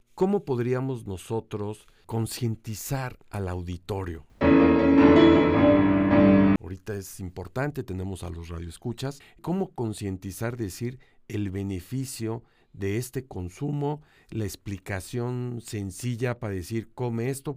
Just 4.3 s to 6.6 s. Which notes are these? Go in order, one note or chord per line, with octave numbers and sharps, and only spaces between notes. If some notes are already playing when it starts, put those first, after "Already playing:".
F1 E2 E3 C#4
A#3
C#4
F1 E2 D3 E3 D4
E3 E4
E3 E4
A1 G2 D3 G3
A1 G2 D3 G3